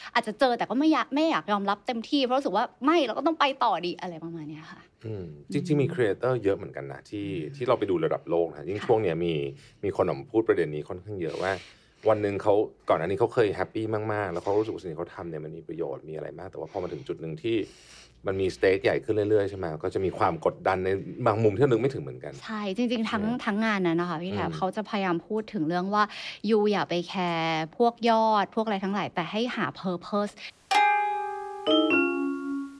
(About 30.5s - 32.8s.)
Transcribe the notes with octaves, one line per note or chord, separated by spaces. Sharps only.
G4 G#4
D#4 E4 A4 D#5
C#4 F4 F6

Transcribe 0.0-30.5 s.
อาจจะเจอแต่ก็ไม่อยากไม่อยากยอมรับเต็มที่เพราะรู้สึกว่าไม่เราก็ต้องไปต่อดีอะไรประมาณเนี้ยค่ะอืมจริงๆมีครีเอเตอร์เยอะเหมือนกันนะที่ที่เราไปดูระดับโลกนะยิ่งช่วงเนี้ยมีมีคนออกมาพูดประเด็นนี้ค่อนข้างเยอะว่าวันหนึ่งเขา ก่อนอันนี้เขาเคย happy มากๆ แล้วเขารู้สึกว่าสิ่งที่เขาทำเนี่ยมันมีประโยชน์มีอะไรมาก แต่ว่าพอมาถึงจุดหนึ่งที่ มันมี stage ใหญ่ขึ้นเรื่อยๆใช่ไหมก็จะมีความกดดันใน บางมุมที่เรานึกไม่ถึงเหมือนกัน ใช่ จริง ๆ ทั้งทั้งงานนั้นนะคะพี่แท็บอืมเขาจะพยายามพูดถึงเรื่องว่า you อย่าไปแคร์พวกยอดพวกอะไรทั้งหลาย แต่ให้หา purpose